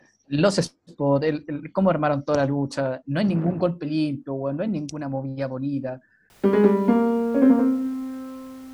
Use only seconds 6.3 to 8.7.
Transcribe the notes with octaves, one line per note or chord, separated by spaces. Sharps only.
G3
G#3
G3
A#3
C#4
C4
A#3
C4